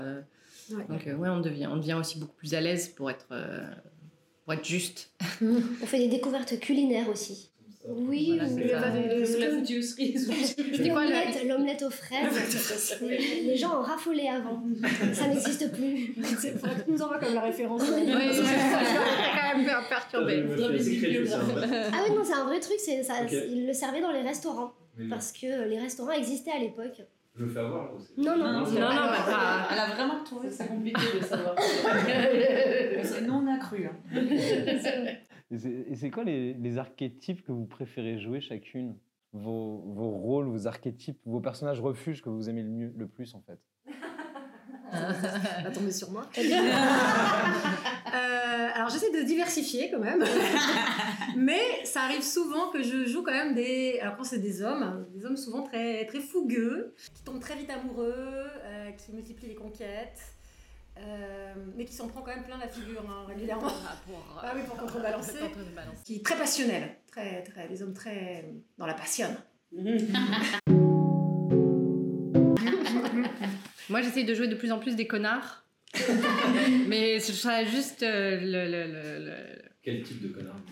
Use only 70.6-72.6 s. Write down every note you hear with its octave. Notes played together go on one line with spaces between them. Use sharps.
D#3 F#3 C#4
C#3 F#3 C4 F#4 A4
C#3 E3 C4 E4